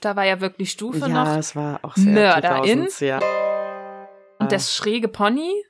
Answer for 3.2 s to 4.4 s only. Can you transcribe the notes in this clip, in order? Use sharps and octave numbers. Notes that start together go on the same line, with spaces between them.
G3 C5 D#5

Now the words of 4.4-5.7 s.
und das schräge Pony